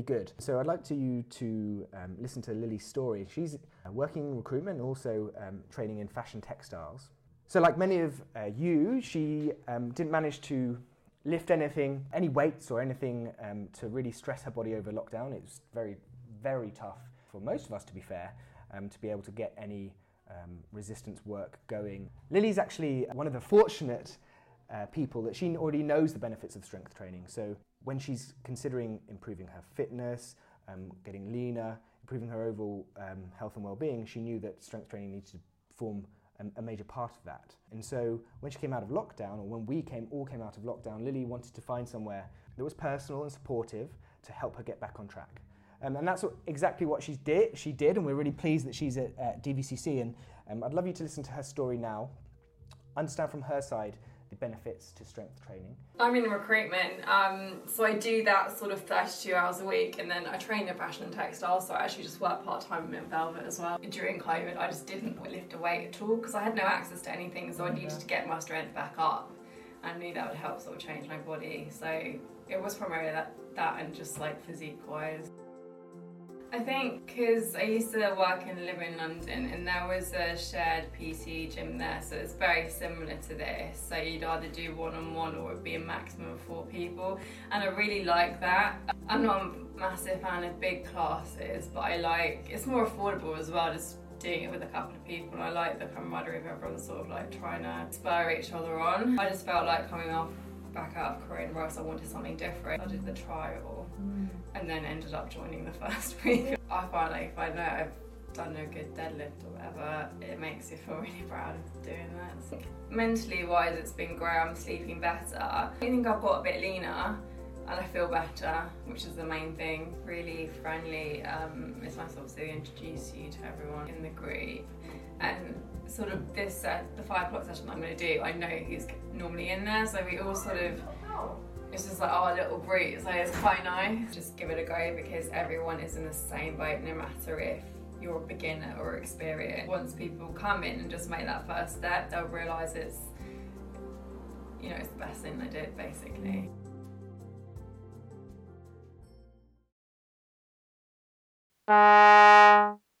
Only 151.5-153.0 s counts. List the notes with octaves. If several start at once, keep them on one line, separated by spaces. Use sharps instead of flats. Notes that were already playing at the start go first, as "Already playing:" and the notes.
G#3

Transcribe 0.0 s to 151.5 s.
good. So I'd like to you to um, listen to Lily's story. She's uh, working in recruitment, also um, training in fashion textiles. So, like many of uh, you, she um, didn't manage to lift anything, any weights or anything um, to really stress her body over lockdown. It was very, very tough for most of us, to be fair, um, to be able to get any resistance work going. Lily's actually one of the fortunate uh, people that she already knows the benefits of strength training. So when she's considering improving her fitness, um, getting leaner, improving her overall um, health and well-being, she knew that strength training needed to form a major part of that. And so when she came out of lockdown, or when we came all came out of lockdown, Lily wanted to find somewhere that was personal and supportive to help her get back on track. Um, and that's what, exactly what she did. She did, and we're really pleased that she's at, at DVCC. And um, I'd love you to listen to her story now, understand from her side the benefits to strength training? I'm in recruitment, um, so I do that sort of 32 hours a week, and then I train in fashion and textile, so I actually just work part time in Velvet as well. During COVID, I just didn't lift a weight at all because I had no access to anything, so I needed to get my strength back up. I knew that would help sort of change my body, so it was primarily that, that and just like physique wise. I think because I used to work and live in London and there was a shared PT gym there, so it's very similar to this. So you'd either do one on one or it'd be a maximum of four people, and I really like that. I'm not a massive fan of big classes, but I like it's more affordable as well. Just doing it with a couple of people and I like the camaraderie of everyone sort of like trying to spur each other on. I just felt like coming off back out of coronavirus, I wanted something different. I did the trial and then ended up joining the first week. I find like if I know I've done a good deadlift or whatever, it makes you feel really proud of doing that. So, mentally wise, it's been great. I'm sleeping better. I think I've got a bit leaner and I feel better, which is the main thing. Really friendly. Um, it's nice obviously to introduce you to everyone in the group. Sort of this, uh, the five o'clock session I'm going to do, I know who's normally in there, so we all sort of it's just like our little group, so it's quite nice. Just give it a go because everyone is in the same boat, no matter if you're a beginner or experienced. Once people come in and just make that first step, they'll realise it's, you know, it's the best thing they did basically.